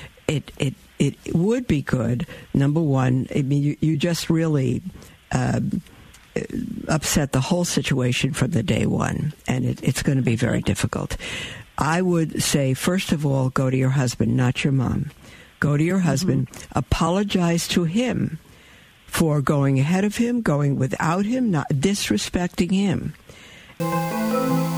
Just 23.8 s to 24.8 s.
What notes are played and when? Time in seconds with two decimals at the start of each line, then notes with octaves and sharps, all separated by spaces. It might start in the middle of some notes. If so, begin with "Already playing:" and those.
Already playing: E3 C5
23.92 E3 C5
24.11 A3 B4
24.31 C4 B4
24.50 E3